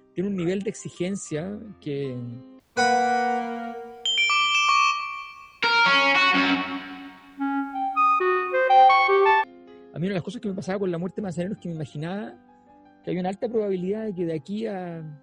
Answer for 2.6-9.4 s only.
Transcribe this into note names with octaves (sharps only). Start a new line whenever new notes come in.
A#3 B4 F#5 B5
G7
D7
D6
E7
C#6
A#4
C#4
F#4
F#2
C#4
G5
D#6
F#4
C5
G5
C#6
G4
A5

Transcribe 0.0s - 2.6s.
tiene un nivel de exigencia que